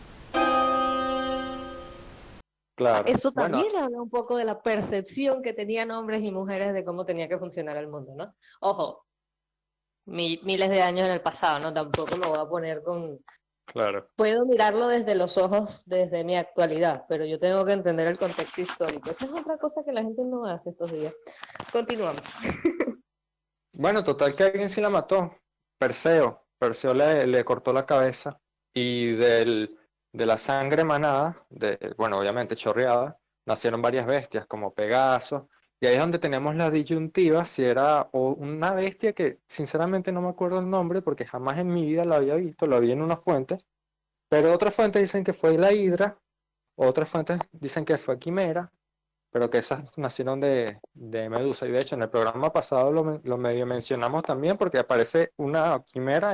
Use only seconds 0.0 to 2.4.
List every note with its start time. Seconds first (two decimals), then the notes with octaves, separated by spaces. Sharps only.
0.34 C4 E4 F4 C#5 G5 G#5 D#6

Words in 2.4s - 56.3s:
Claro. Eso también habla un poco de la percepción que tenían hombres y mujeres de cómo tenía que funcionar el mundo, ¿no? Ojo, miles de años en el pasado, ¿no? Tampoco me voy a poner con... Claro. Puedo mirarlo desde los ojos, desde mi actualidad, pero yo tengo que entender el contexto histórico. Esa es otra cosa que la gente no hace estos días. Continuamos. Bueno, total que alguien sí la mató. Perseo. Perseo le, cortó la cabeza y del, de la sangre manada, de, bueno, obviamente chorreada, nacieron varias bestias como Pegaso. Y ahí es donde tenemos la disyuntiva, si era una bestia que sinceramente no me acuerdo el nombre porque jamás en mi vida la había visto, lo vi en una fuente, pero otras fuentes dicen que fue la Hidra, otras fuentes dicen que fue Quimera, pero que esas nacieron de, Medusa. Y de hecho, en el programa pasado lo, medio mencionamos también porque aparece una quimera